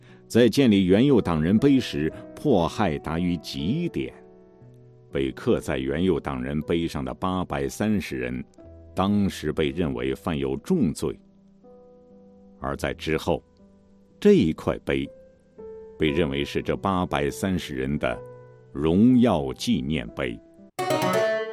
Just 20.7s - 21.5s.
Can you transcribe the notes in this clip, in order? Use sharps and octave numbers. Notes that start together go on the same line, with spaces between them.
F#4
D#4
F#3
A3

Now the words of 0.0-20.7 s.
在建立元佑党人碑时，迫害达于极点。被刻在元佑党人碑上的八百三十人，当时被认为犯有重罪。而在之后，这一块碑，被认为是这八百三十人的。荣耀纪念碑，